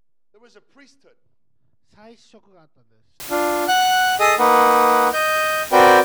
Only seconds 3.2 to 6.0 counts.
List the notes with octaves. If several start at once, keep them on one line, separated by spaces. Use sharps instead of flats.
D4 F4
F#5 F#6
G#4 A4 D#5 D#6
A#3 D#4 B4 F#5
D#5 G6
C4 F#4 A#4 B4 D5 G5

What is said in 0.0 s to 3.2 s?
there was a priesthood. 祭司職があったんです。